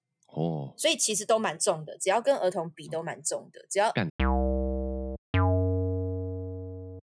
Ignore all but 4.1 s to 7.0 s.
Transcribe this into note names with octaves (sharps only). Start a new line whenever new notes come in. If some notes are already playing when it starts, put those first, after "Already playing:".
C2
F#2